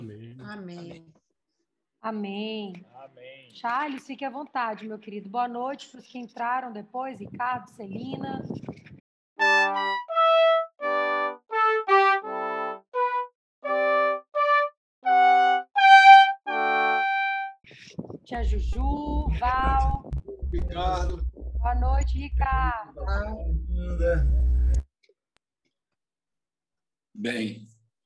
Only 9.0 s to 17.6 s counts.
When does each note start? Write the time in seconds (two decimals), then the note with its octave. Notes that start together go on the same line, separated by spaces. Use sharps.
9.39 G3 D4 G4 A5
9.75 B5
10.11 E5
10.81 B3 D4 G4 D5
11.53 A4
11.88 G4
12.23 G3 C4 E4 A4
12.95 B4
13.65 C4 G4 D5
14.36 D5
15.06 C4 G4 F#5
15.77 G5
16.49 A3 D4 F#4 G5